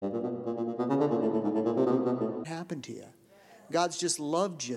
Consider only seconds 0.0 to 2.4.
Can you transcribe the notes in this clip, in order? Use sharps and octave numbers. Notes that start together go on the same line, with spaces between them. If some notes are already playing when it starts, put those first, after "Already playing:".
G2
A#2
B2
A#2
A#2
A#2
B2
C#3
D3
A#2
A2
A2
G#2
A2
A#2
C3
B2
C3
B2
A2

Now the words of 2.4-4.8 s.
happen to you? God's just loved you